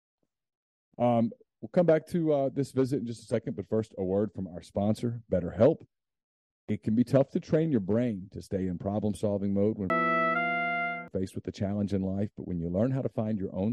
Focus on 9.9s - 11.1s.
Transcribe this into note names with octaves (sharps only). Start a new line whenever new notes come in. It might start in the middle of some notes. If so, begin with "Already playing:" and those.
Already playing: F3 B3 E4 E5
F5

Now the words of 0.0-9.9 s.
Um, we'll come back to uh, this visit in just a second, but first, a word from our sponsor, BetterHelp. It can be tough to train your brain to stay in problem solving mode when